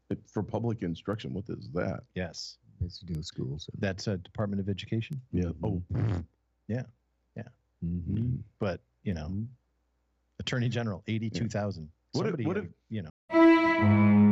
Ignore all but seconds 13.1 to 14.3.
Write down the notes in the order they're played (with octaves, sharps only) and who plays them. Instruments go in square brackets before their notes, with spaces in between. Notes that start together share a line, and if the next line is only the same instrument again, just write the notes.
[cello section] E4
G#2